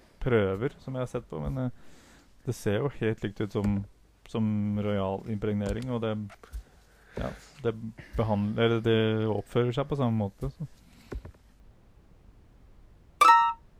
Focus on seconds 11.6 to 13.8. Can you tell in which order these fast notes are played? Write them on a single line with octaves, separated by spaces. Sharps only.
D6 E6 A#5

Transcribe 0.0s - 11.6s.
prøver som jeg har sett på. Men uh, det ser jo helt likt ut som, som royal impregnering, og det ja, det behandler det oppfører seg på samme måte. Så.